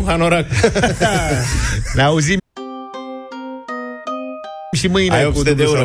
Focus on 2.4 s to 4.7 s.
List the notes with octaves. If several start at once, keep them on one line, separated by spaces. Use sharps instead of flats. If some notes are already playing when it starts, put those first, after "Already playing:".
C4 G4
C4 C5
C4 A#4
B3 D#5
C4 D#5
G5